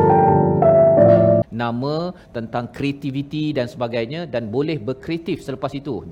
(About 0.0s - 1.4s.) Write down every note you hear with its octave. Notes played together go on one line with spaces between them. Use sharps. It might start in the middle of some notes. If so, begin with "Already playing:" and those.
Already playing: G2 D3 F3 A4 A#4 A5
G5
G2 D3 F3 A5
E5
A2 F3 D5
E5
D5